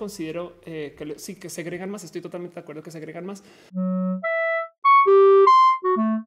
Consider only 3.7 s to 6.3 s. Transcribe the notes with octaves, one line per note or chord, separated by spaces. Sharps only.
F#3
E5
C#6
G4
C6
F#4
A3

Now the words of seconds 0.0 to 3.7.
considero eh, que sí que se agregan más. Estoy totalmente de acuerdo que se agregan más.